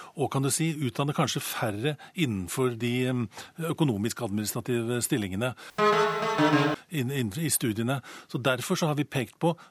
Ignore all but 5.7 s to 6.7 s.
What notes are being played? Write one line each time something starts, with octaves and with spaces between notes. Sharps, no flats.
G#3
A3
A3
D3
C#3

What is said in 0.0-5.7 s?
og kan du si, utdanne kanskje færre innenfor de um, økonomisk administrative stillingene